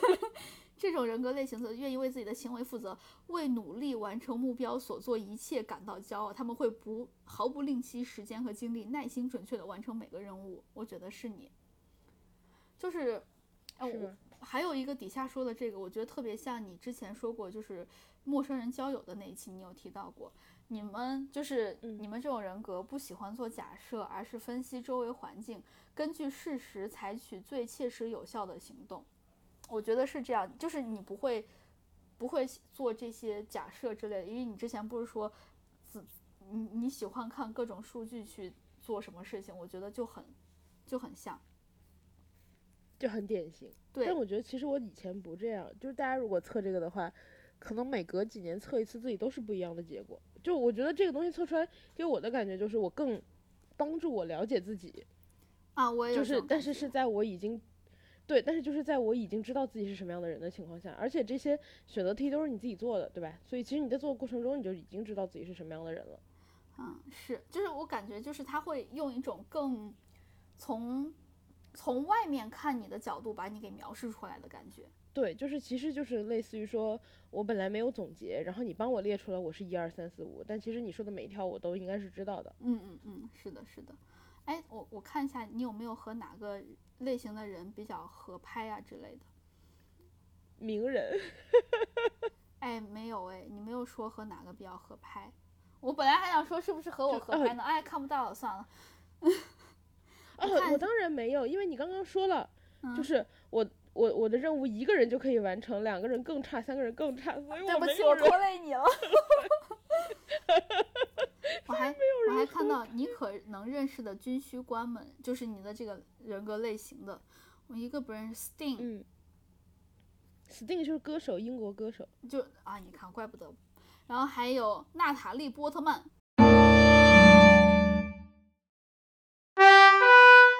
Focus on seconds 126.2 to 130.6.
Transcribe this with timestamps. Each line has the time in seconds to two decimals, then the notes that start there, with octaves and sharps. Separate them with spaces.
126.39 D#2 A2 D4 A#4 D5 A5
127.09 F#3 G#3
129.59 G4
130.02 B4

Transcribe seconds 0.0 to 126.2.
这种人格类型的愿意为自己的行为负责，为努力完成目标所做一切感到骄傲。他们会不毫不吝惜时间和精力，耐心准确地完成每个任务。我觉得是你，就是是还有一个底下说的这个，我觉得特别像你之前说过，就是陌生人交友的那一期，你有提到过，你们就是你们这种人格不喜欢做假设，而是分析周围环境，根据事实采取最切实有效的行动。我觉得是这样，就是你不会不会做这些假设之类的，因为你之前不是说，自你你喜欢看各种数据去做什么事情，我觉得就很就很像。就很典型，对。但我觉得其实我以前不这样，就是大家如果测这个的话，可能每隔几年测一次，自己都是不一样的结果。就我觉得这个东西测出来给我的感觉就是我更帮助我了解自己啊，我也就是，但是是在我已经对，但是就是在我已经知道自己是什么样的人的情况下，而且这些选择题都是你自己做的，对吧？所以其实你在做的过程中，你就已经知道自己是什么样的人了。嗯，是，就是我感觉就是他会用一种更从。从外面看你的角度，把你给描述出来的感觉，对，就是其实就是类似于说，我本来没有总结，然后你帮我列出来，我是一二三四五，但其实你说的每一条我都应该是知道的。嗯嗯嗯，是的，是的。哎，我我看一下你有没有和哪个类型的人比较合拍啊之类的。名人。哎，没有哎，你没有说和哪个比较合拍。我本来还想说是不是和我合拍呢， 哎，看不到了，算了。哦， 我当然没有，因为你刚刚说了，就是我我我的任务一个人就可以完成，两个人更差，三个人更差，所以我对不起，我拖累你了。我还我还看到你可能认识的军需官们，就是你的这个人格类型的，我一个不认识。Sting，嗯，Sting 就是歌手，英国歌手。就啊，你看，怪不得。然后还有娜塔莉波特曼，